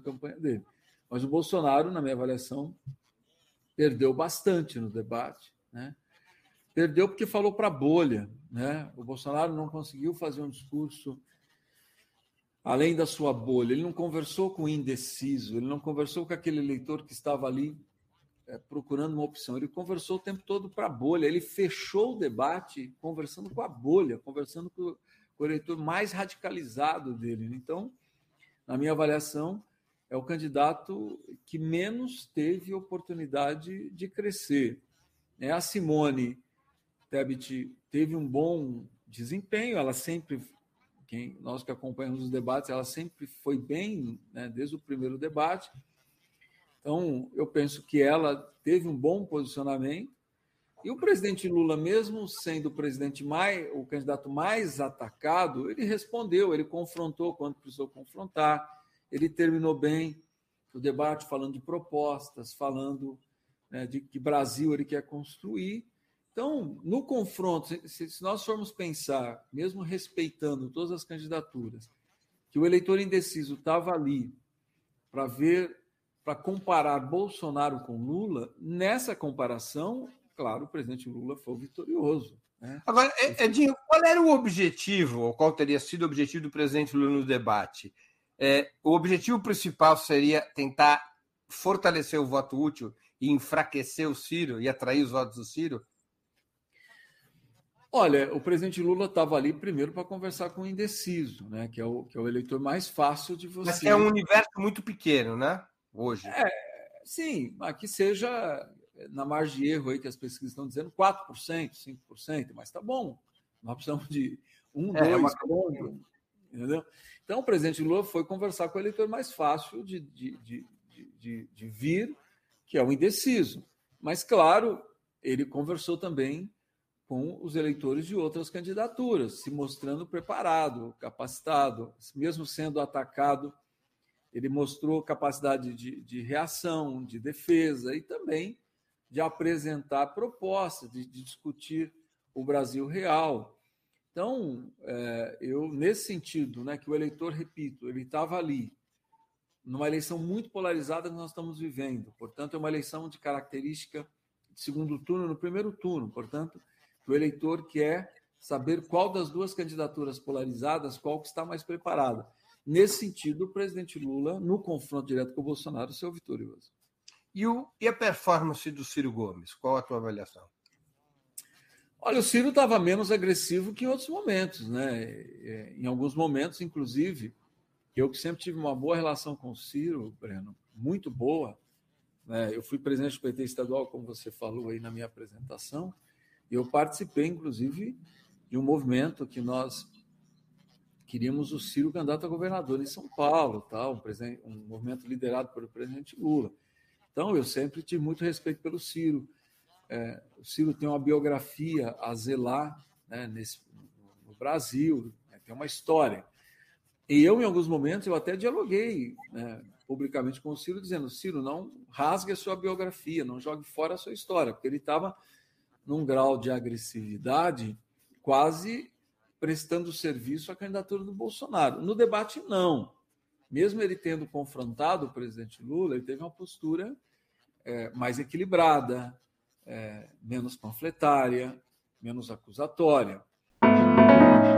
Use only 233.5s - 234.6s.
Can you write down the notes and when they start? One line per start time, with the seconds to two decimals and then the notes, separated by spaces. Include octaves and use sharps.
233.62 G#2 A3 B3
233.80 F3
233.97 G#2 A3 B3
234.09 B3 C#4
234.15 F3
234.20 C#4 D#4
234.32 A2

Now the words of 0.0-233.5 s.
campanha dele. Mas o Bolsonaro, na minha avaliação, perdeu bastante no debate, né? Perdeu porque falou para a bolha, né? O Bolsonaro não conseguiu fazer um discurso além da sua bolha. Ele não conversou com o indeciso, ele não conversou com aquele eleitor que estava ali é, procurando uma opção. Ele conversou o tempo todo para a bolha. Ele fechou o debate conversando com a bolha, conversando com, com o eleitor mais radicalizado dele. Então, na minha avaliação, é o candidato que menos teve oportunidade de crescer. É a Simone Tebet teve um bom desempenho, ela sempre, quem nós que acompanhamos os debates, ela sempre foi bem, né, desde o primeiro debate. Então, eu penso que ela teve um bom posicionamento. E o presidente Lula, mesmo sendo o presidente mais, o candidato mais atacado, ele respondeu, ele confrontou quando precisou confrontar ele terminou bem o debate falando de propostas, falando né, de que Brasil ele quer construir. Então, no confronto, se, se nós formos pensar, mesmo respeitando todas as candidaturas, que o eleitor indeciso estava ali para ver, para comparar Bolsonaro com Lula, nessa comparação, claro, o presidente Lula foi vitorioso. Né? Agora, Edinho, qual era o objetivo, ou qual teria sido o objetivo do presidente Lula no debate? É, o objetivo principal seria tentar fortalecer o voto útil e enfraquecer o Ciro e atrair os votos do Ciro? Olha, o presidente Lula estava ali primeiro para conversar com o indeciso, né? Que é o, que é o eleitor mais fácil de você. Mas é um universo muito pequeno, né? Hoje. É, sim, mas que seja na margem de erro aí que as pesquisas estão dizendo, 4%, 5%, mas tá bom. Nós precisamos de um, é, dois é uma... Entendeu? Então, o presidente Lula foi conversar com o eleitor mais fácil de, de, de, de, de vir, que é o indeciso. Mas, claro, ele conversou também com os eleitores de outras candidaturas, se mostrando preparado, capacitado, mesmo sendo atacado, ele mostrou capacidade de, de reação, de defesa e também de apresentar propostas, de, de discutir o Brasil real. Então, é, eu, nesse sentido, né, que o eleitor, repito, ele estava ali, numa eleição muito polarizada que nós estamos vivendo. Portanto, é uma eleição de característica de segundo turno no primeiro turno. Portanto, o eleitor quer saber qual das duas candidaturas polarizadas, qual que está mais preparada. Nesse sentido, o presidente Lula, no confronto direto com o Bolsonaro, saiu vitorioso. E, o, e a performance do Ciro Gomes? Qual a tua avaliação? Olha, o Ciro estava menos agressivo que em outros momentos, né? É, em alguns momentos, inclusive, eu que sempre tive uma boa relação com o Ciro, Breno, muito boa. Né? Eu fui presidente do PT estadual, como você falou aí na minha apresentação, eu participei, inclusive, de um movimento que nós queríamos o Ciro candidato a governador em São Paulo, tal, um, um movimento liderado pelo presidente Lula. Então, eu sempre tive muito respeito pelo Ciro. É, o Ciro tem uma biografia a zelar né, nesse, no Brasil, né, tem uma história. E eu, em alguns momentos, eu até dialoguei né, publicamente com o Ciro, dizendo: Ciro, não rasgue a sua biografia, não jogue fora a sua história, porque ele estava num grau de agressividade quase prestando serviço à candidatura do Bolsonaro. No debate, não. Mesmo ele tendo confrontado o presidente Lula, ele teve uma postura é, mais equilibrada, é, menos panfletária, menos acusatória.